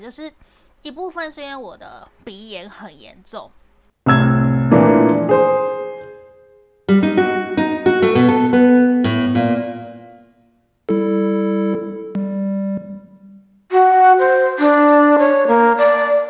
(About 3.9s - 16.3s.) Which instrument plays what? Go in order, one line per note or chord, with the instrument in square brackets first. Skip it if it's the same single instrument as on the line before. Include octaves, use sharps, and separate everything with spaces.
[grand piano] C2 A2 E6 G#6
A#2 E3 F3 A3 A#3 D4
G#4 C5
[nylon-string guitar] G3
D#4
F#4
D#4
F#4
A3
B2
A4
B3
A2
A#2
[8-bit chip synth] G3 E4 A4
G3
[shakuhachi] F#4
C5
D4
C#5
A#3
D5